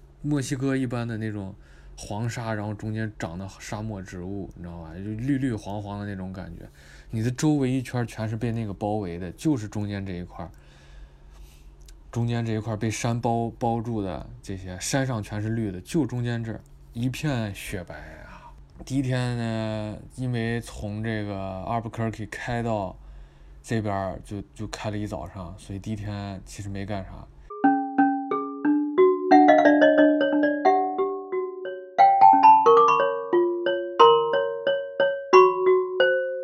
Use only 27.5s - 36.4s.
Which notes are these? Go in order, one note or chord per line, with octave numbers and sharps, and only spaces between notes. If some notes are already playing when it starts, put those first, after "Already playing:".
Already playing: G#4
C#4
C#4
G#4
D4
F#4
D4 E5 F#5
D#5 F5
F5
D4 D5 E5
C#5 D#5
D4 C#5 D#5
C#5
D4
D5
G4 E5 F#5
G4
F#4
C#5
C#5 F5 G5
G5 A5
C#4
A5 B5
A#4 C#6
D6
B5 C#6
C#5
F4
C#5
A#4 A#5 C6
C#5
C#5
C#5
F#4 B5 C#6
F#4
C5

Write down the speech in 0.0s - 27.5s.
墨西哥一般的那种黄沙，然后中间长的沙漠植物，你知道吧？就绿绿黄黄的那种感觉，你的周围一圈全是被那个包围的，就是中间这一块。中间这一块被山包包住的这些山上全是绿的，就中间这一片雪白啊！第一天呢，因为从这个阿尔布克尔基开到这边就就开了一早上，所以第一天其实没干啥，